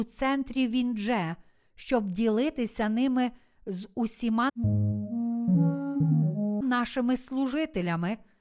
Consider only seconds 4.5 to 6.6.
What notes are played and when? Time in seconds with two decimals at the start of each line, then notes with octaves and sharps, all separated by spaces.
4.56 A#3
4.64 G#2 G#3
5.09 A#3
5.48 F#3
5.54 E3 C#4
6.00 D#3 C#4
6.11 A#3
6.22 F#3
6.33 G#3